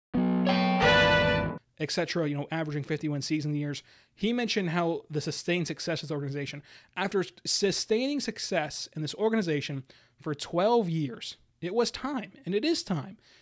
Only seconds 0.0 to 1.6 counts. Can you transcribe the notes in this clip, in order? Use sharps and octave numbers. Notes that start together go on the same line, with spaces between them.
F#3 B3
C#5 G5
G#1 E2 A#4 B4 D5 A5